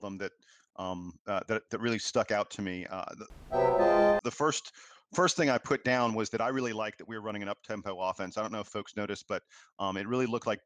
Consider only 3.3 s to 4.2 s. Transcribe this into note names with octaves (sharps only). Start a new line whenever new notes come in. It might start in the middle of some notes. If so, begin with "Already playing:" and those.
C3 F#3 B3 E5 G5
G#3 F4 D#5 G5 A5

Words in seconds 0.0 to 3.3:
them that um, uh, that that really stuck out to me. Uh, the,